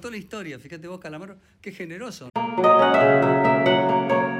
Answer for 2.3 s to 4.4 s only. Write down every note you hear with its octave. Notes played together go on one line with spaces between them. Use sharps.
A#3
F#3
D#5
C#4 F#5
E5
C#3
F#3 E5
A#3 E5
F#3 F#5
A#3
A#3 C#5